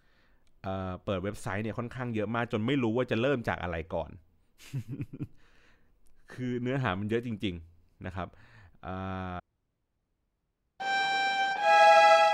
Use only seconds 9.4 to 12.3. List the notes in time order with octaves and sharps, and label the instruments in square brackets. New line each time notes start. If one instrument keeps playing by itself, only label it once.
[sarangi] G5
[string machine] E5 [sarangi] G#5